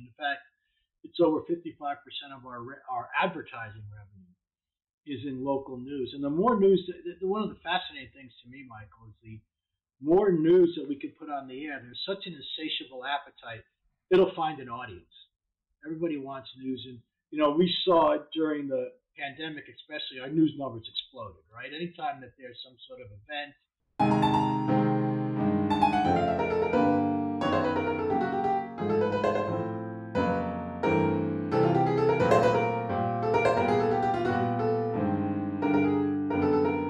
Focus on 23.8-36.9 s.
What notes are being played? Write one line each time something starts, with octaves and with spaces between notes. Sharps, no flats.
C3 D#3 G#3 G#5
A#5
A5
A#5
C3 D#3 G#3 C4
G2 D#3 G#3
A5
G#5
F#5
F2 C#3 F3 A3 C4 G5
F5
E5
A#4
A4
A#4
G2 D3 G3 A#3 B4
F#2 D#3 F#3 B3 C#5
C5
B4
A#4
A#4
A4
C#3 F#3 A#3 G4
F#4
G4
G4
G#2 F3 A3 G#4
A4
B4
B4
C5
C5
A2 F3 A3 C4
F2 C#3 F#3 A#3 B4
G2 E3 A3 C4 A#4
C3 E3 G3 C4 A4
F4
G4
G#4
A4
A#4
A#2 F#3 A3 C4 B4
C5
B4
A#4
A#2 G3 C4
A4
A#4
C5
A#2 G3 B3 A#4
G#4
A4
G4
G4
F4
A#2 G3 B3 F#4
A4
G2 D#3 G#3 C4
G2 D3 G3 A#4
A#4
G#4
F#2 D3 G3 B3 A#4
A4
A4
A#4